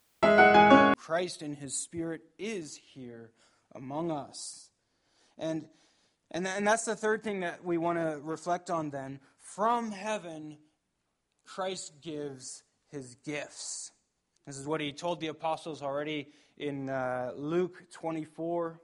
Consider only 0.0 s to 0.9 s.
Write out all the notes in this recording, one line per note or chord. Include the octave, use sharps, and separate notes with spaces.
G#3 E5
G#3 F#5
G#3 G#5
C#4 C#5